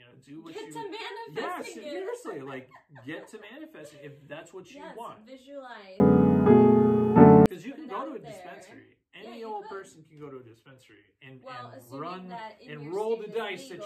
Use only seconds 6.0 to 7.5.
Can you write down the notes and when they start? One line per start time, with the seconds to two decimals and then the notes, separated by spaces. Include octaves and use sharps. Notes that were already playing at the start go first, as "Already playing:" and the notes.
Already playing: F#2 D3 G#3 B3 G#4
6.46 B2 A3 G#4
7.16 F#2 D3 A3 A4